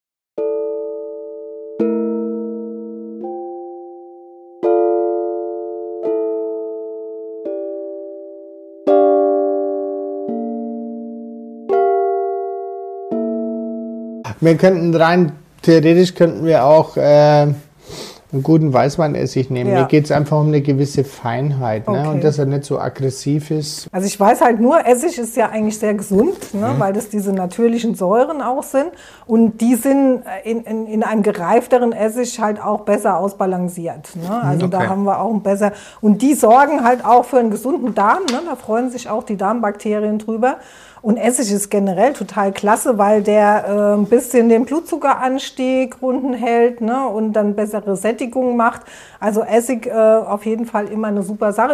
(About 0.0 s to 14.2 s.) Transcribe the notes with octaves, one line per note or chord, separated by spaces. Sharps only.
E4 A4 D5
A3 E4 A#4
F4 C5 G5
F4 A4 D5 F5
E4 A4 E5
E4 G4 D5
D4 G4 D5 F5
A#3 D4 A4 D5 F5
G4 A#4 F5
A#3 E4 A4 E5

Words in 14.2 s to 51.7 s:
Wir könnten rein, theoretisch könnten wir auch äh, einen guten Weißweinessig nehmen. Ja. Mir geht es einfach um eine gewisse Feinheit ne? Okay. und dass er nicht so aggressiv ist. Also ich weiß halt nur, Essig ist ja eigentlich sehr gesund, ne, weil das diese natürlichen Säuren auch sind. Und die sind in, in, in einem gereifteren Essig halt auch besser ausbalanciert. Ne? Also Okay. da haben wir auch ein besser. Und die sorgen halt auch für einen gesunden Darm. Ne? Da freuen sich auch die Darmbakterien drüber. Und Essig ist generell total klasse, weil der äh, ein bisschen den Blutzuckeranstieg unten hält ne? und dann bessere Sättigung macht. Also Essig äh, auf jeden Fall immer eine super Sache.